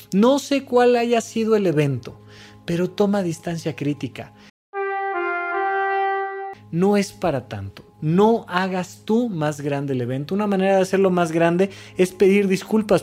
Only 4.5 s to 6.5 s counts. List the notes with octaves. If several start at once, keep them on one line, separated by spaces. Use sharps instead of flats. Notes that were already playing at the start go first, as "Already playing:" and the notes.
G4
F4
G4